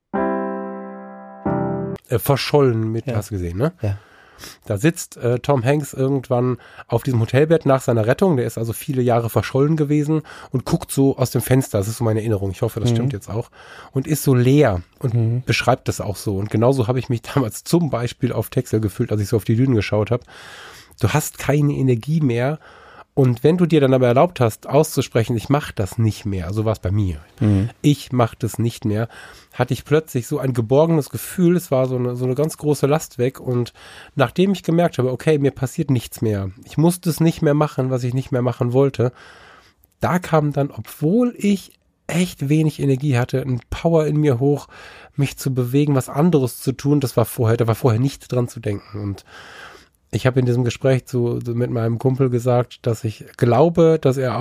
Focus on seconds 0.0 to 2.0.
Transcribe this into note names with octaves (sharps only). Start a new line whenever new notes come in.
G3 C4 E4
F2 C3 E3 G3 D4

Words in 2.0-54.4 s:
Äh, verschollen mit, ja. hast du gesehen, ne? Ja. Da sitzt äh, Tom Hanks irgendwann auf diesem Hotelbett nach seiner Rettung, der ist also viele Jahre verschollen gewesen und guckt so aus dem Fenster, das ist so meine Erinnerung, ich hoffe, das mhm. stimmt jetzt auch, und ist so leer und mhm. beschreibt das auch so. Und genauso habe ich mich damals zum Beispiel auf Texel gefühlt, als ich so auf die Dünen geschaut habe. Du hast keine Energie mehr und wenn du dir dann aber erlaubt hast, auszusprechen, ich mache das nicht mehr, so war es bei mir, mhm. ich mache das nicht mehr, hatte ich plötzlich so ein geborgenes Gefühl, es war so eine, so eine ganz große Last weg. Und nachdem ich gemerkt habe, okay, mir passiert nichts mehr, ich musste es nicht mehr machen, was ich nicht mehr machen wollte, da kam dann, obwohl ich echt wenig Energie hatte, ein Power in mir hoch, mich zu bewegen, was anderes zu tun, das war vorher, da war vorher nichts dran zu denken. Und ich habe in diesem Gespräch zu, mit meinem Kumpel gesagt, dass ich glaube, dass er